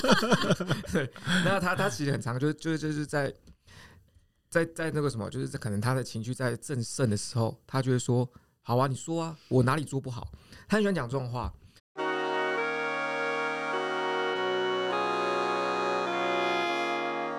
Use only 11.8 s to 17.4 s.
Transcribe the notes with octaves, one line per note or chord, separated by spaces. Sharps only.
D#3 A#3 C#4 D#4 F#4
A#4 C#5
F#4 A#4
B2 F#3 C#4
F4 G#4
F4 G#4
D#3 A#3 C#4